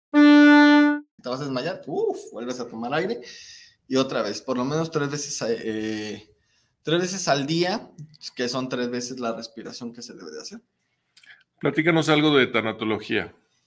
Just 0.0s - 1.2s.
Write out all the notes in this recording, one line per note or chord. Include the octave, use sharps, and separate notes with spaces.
D4